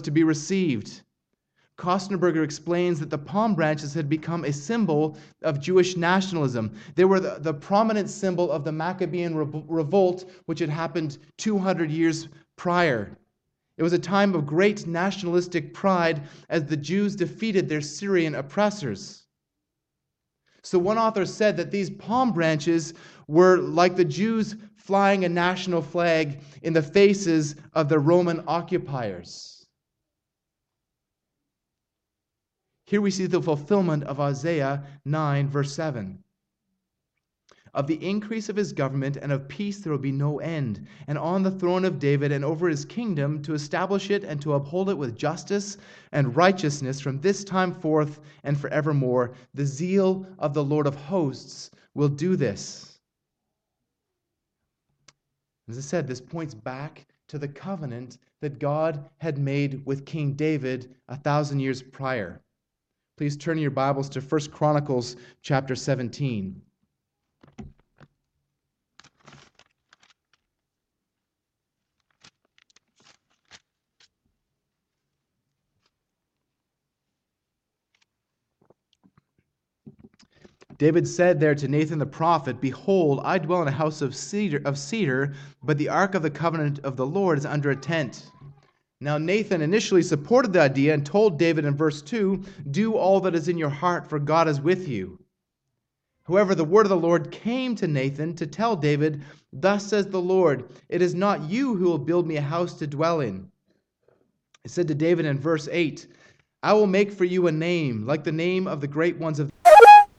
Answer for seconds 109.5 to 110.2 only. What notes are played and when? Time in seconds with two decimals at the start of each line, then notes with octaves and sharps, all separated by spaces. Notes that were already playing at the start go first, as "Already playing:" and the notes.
109.65 F5
109.71 D#5
109.76 G#5
109.81 A#4
109.86 G#5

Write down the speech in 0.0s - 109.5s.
to be received. Kostenberger explains that the palm branches had become a symbol of Jewish nationalism. They were the, the prominent symbol of the Maccabean re- revolt, which had happened 200 years prior. It was a time of great nationalistic pride as the Jews defeated their Syrian oppressors. So, one author said that these palm branches were like the Jews flying a national flag in the faces of the Roman occupiers. Here we see the fulfillment of Isaiah 9, verse 7. Of the increase of his government and of peace there will be no end, and on the throne of David and over his kingdom to establish it and to uphold it with justice and righteousness from this time forth and forevermore. The zeal of the Lord of hosts will do this. As I said, this points back to the covenant that God had made with King David a thousand years prior. Please turn your Bibles to 1 Chronicles chapter 17. David said there to Nathan the prophet, Behold, I dwell in a house of cedar, of cedar, but the ark of the covenant of the Lord is under a tent. Now, Nathan initially supported the idea and told David in verse 2 Do all that is in your heart, for God is with you. However, the word of the Lord came to Nathan to tell David, Thus says the Lord, It is not you who will build me a house to dwell in. It said to David in verse 8, I will make for you a name, like the name of the great ones of